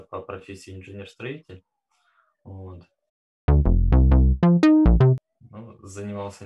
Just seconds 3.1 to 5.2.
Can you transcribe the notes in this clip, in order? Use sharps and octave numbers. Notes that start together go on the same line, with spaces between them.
D2
F1
C2
C2
F3
D#4
A#1
C3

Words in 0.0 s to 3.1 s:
по профессии инженер-строитель. Вот.